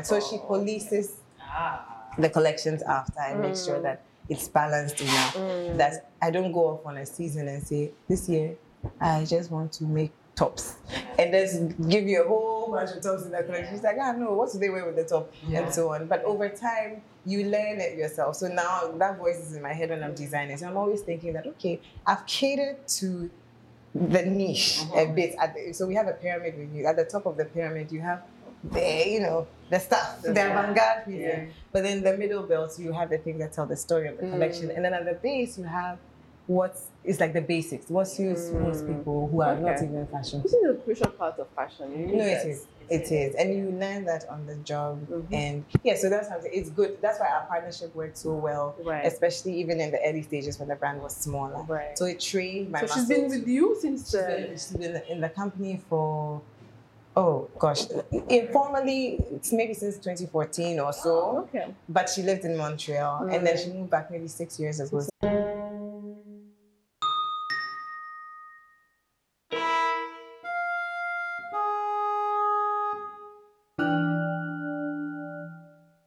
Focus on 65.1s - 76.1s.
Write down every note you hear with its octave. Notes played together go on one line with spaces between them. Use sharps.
G#3
D#6
A#6
E4 A#4 B5
F5
G#4
E3 D4 D5 G5 F6 F#6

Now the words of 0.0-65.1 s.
So she Oh, polices Ah. the collections after and make sure Mm. that it's balanced enough. Mm. That I don't go off on a season and say, this year I just want to make tops. And then give you a whole bunch of tops in the collection. She's like, ah no, what do they wear with the top? Yeah. And so on. But over time you learn it yourself. So now that voice is in my head when I'm designing. So I'm always thinking that okay, I've catered to the niche a Mhm. bit. The, so we have a pyramid with you. At the top of the pyramid, you have the you know the stuff, the Yeah. avant-garde pieces. Yeah. But then the middle belt, you have the things that tell the story of the Mm. collection, and then at the base, you have what's it's like the basics. What suits Mm. most people who are not even fashion. This is a crucial part of fashion. You No, it is. It is, and you learn that on the job, Mhm. and yeah. So that's something. It's good. That's why our partnership worked so well, Right. especially even in the early stages when the brand was smaller. Right. So it trained my so she's been with you since She's been, she's been in the company for, oh gosh, informally, it's maybe since 2014 or so. okay. But she lived in Montreal and then she moved back maybe six years ago, Six